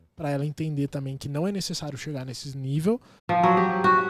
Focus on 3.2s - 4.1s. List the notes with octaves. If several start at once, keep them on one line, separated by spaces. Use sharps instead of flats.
F3
F#3
G4
F#4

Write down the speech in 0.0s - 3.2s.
para ela entender também que não é necessário chegar nesse nível